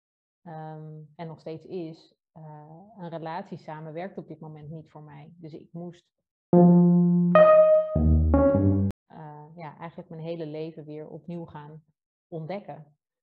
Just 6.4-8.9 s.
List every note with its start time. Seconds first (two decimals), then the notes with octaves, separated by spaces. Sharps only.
6.53 F3
7.35 D#5
7.96 D#2
8.34 C#4
8.55 G2